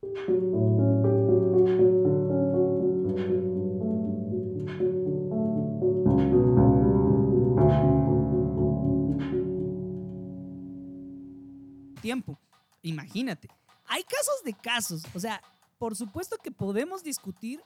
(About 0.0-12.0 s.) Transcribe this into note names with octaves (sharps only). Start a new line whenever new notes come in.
G4
F#3
A2
C#4
G4
F#3
F#4
F#3
D3
C#4
F#4
F#3
G2
F#3
G2
A3
G2
F#3
D3
F#3
D3
A3
D3
F#3
C#2
B2
C#2
G3
C#2
B2
D2
C#3
D2
F#3
D2
C#3
D3
F#3
D3